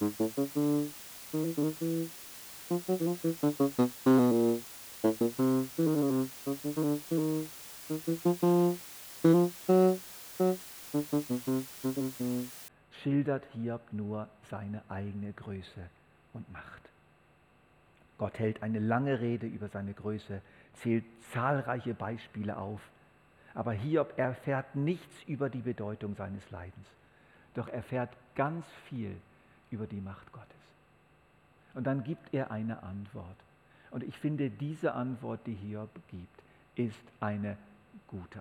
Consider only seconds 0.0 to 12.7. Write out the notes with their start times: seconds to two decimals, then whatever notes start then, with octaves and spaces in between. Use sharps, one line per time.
0.01 G#2
0.20 A2
0.37 C#3
0.56 D3
1.33 D#3
1.45 E3
1.57 D3
1.63 D#3
1.81 E3
2.70 F3
2.88 F#3
3.00 E3
3.07 F3
3.24 E3
3.43 D3
3.60 C#3
3.78 B2
4.06 C3
4.19 B2
4.32 A#2
5.04 A2
5.21 A#2
5.39 C3
5.78 E3
5.87 D#3
5.95 D3
6.02 C#3
6.10 C3
6.46 C#3
6.64 D3
6.76 D#3
6.83 D3
7.11 E3
7.19 D#3
7.90 D#3
8.07 E3
8.26 F3
8.43 F3
9.24 E3
9.33 F3
9.69 F#3
10.40 F#3
10.94 D3
11.12 D3
11.30 B2
11.47 C3
11.84 C3
11.97 C#3
12.01 C3
12.20 B2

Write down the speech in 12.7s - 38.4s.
schildert Hiob nur seine eigene Größe und Macht. Gott hält eine lange Rede über seine Größe, zählt zahlreiche Beispiele auf, aber Hiob erfährt nichts über die Bedeutung seines Leidens, doch erfährt ganz viel über die Macht Gottes. Und dann gibt er eine Antwort. Und ich finde, diese Antwort, die Hiob gibt, ist eine gute